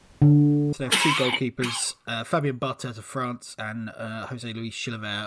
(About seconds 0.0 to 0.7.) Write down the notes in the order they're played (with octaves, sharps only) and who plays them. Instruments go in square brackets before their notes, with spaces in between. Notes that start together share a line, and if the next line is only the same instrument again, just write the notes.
[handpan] D3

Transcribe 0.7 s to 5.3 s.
So they have two goalkeepers uh, Fabien Barthez of France and uh, Jose Luis Chilavert